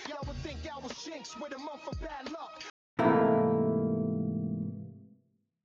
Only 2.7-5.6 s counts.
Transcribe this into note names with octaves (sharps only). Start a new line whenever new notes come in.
G#2 C3 E3 A3 A#3 E4